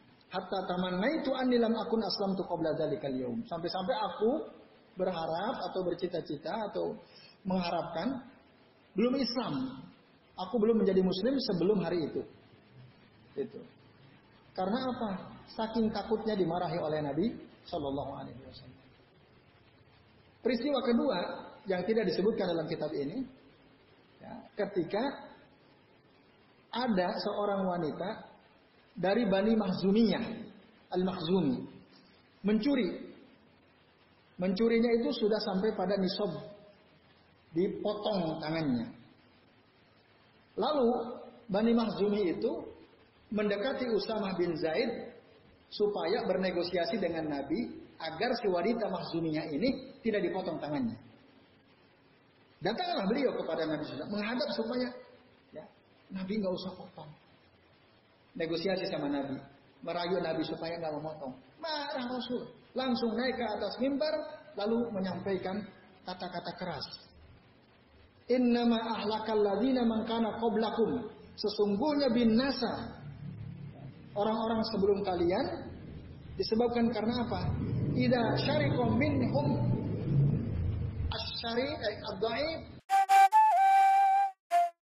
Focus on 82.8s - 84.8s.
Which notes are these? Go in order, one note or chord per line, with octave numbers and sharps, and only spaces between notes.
G5
G5
A5
F5
G5
F5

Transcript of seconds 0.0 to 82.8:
hatta tamannaitu anni lam akun aslamtu qabla dzalikal yaum. Sampai-sampai aku berharap atau bercita-cita atau mengharapkan belum Islam. Aku belum menjadi muslim sebelum hari itu. Itu. Karena apa? Saking takutnya dimarahi oleh Nabi Shallallahu alaihi wasallam. Peristiwa kedua yang tidak disebutkan dalam kitab ini ya, ketika ada seorang wanita dari Bani Mahzumiyah, Al-Mahzumi. Mencuri. Mencurinya itu sudah sampai pada nisab. Dipotong tangannya. Lalu Bani Mahzumi itu mendekati Usamah bin Zaid supaya bernegosiasi dengan Nabi agar si wanita Mahzuminya ini tidak dipotong tangannya. Datanglah beliau kepada Nabi SAW menghadap supaya ya, Nabi nggak usah potong negosiasi sama Nabi, merayu Nabi supaya nggak memotong. Marah Rasul, langsung naik ke atas mimbar lalu menyampaikan kata-kata keras. Innama ahlakal ladina mangkana qoblakum. Sesungguhnya binasa orang-orang sebelum kalian disebabkan karena apa? Ida syarikum minhum asyari eh, ad-dhaif